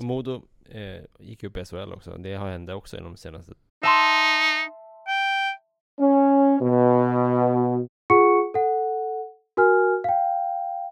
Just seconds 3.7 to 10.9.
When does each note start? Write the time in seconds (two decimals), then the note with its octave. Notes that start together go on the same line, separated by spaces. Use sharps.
3.83 D#4 E5 A5 C6
5.08 G5
6.00 C#4
6.61 B2
8.10 F4 G#4 F#5 C#6 C#7
8.54 A4 F#5
9.57 F#4 A#4 G#5 F6
10.04 F5 G5